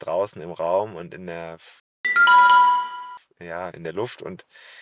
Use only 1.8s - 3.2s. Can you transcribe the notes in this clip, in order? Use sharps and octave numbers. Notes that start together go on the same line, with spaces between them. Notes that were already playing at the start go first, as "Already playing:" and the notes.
B6
F6
B5
F6
B5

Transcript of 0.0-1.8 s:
draußen im Raum und in der,